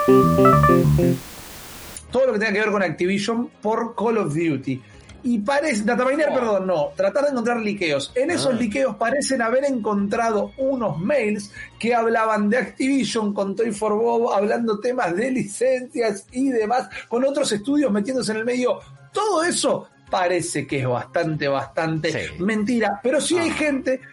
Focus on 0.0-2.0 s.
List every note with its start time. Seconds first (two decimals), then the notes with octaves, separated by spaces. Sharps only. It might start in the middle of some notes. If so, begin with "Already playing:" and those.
Already playing: D5
0.08 C3 G3
0.23 E2
0.38 C3 G3
0.45 E5
0.53 D2 D5
0.63 D5
0.69 C3 F3
0.84 D2
0.98 C3 F3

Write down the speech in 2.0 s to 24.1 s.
todo lo que tenga que ver con Activision por Call of Duty. Y parece, datamainear, perdón, no, tratar de encontrar liqueos. En esos Ah. liqueos parecen haber encontrado unos mails que hablaban de Activision con Toy for Bob, hablando temas de licencias y demás, con otros estudios metiéndose en el medio. Todo eso parece que es bastante, bastante Sí. mentira, pero sí hay Ah. gente